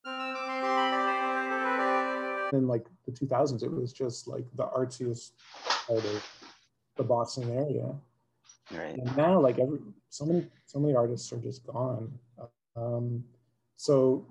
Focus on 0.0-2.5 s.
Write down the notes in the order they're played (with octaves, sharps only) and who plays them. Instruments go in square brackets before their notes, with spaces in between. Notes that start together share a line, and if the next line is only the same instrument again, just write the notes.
[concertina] C4 F6
E6
C4 D6
C6
G4 C6
B5
G4 D5
C5
C4
C5
C4 A4
B4
G4 D5
G4
G4